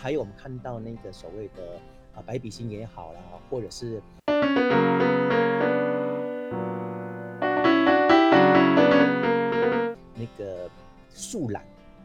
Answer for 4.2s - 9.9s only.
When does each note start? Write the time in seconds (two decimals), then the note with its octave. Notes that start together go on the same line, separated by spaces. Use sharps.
4.28 D4
4.42 C#4
4.56 B3
4.70 C#3 F#3 A#3
5.00 B3
5.30 A#3 C#4
5.60 B3 D4
6.51 A#2 F#3
7.42 D4 F#4
7.57 D4
7.64 C#4 E4
7.87 D4 F#4
8.09 E4 G4
8.32 C#3 F#3 D4 F#4
8.55 C#4 E4
8.77 B3 D4
8.91 C#4
8.99 B3
9.23 A#3
9.52 A#3
9.62 B3
9.72 A#3